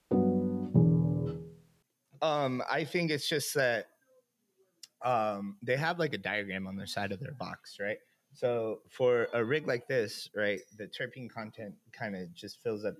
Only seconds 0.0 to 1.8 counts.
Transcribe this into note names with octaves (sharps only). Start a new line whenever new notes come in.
G2 F#3 B3 F#4
E1 E2 D3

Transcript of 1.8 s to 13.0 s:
Um, I think it's just that um, they have like a diagram on the side of their box, right? So for a rig like this, right, the terpene content kind of just fills up